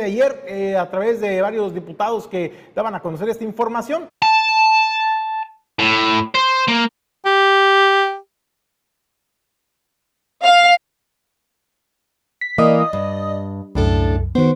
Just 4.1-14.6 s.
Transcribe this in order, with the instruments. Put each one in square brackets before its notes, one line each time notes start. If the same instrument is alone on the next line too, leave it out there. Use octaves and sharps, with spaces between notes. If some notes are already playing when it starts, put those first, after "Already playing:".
[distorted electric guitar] A5
A2
C5
A#3
[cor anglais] G4
[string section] F5
[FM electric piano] B6
[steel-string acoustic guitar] E3 A#3 [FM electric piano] D5 D#5 D#6
[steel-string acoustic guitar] G2
[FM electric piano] C2 F#2 [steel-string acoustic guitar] A2 D4 A4
[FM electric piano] D#3 B3 [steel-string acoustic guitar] F#4 C5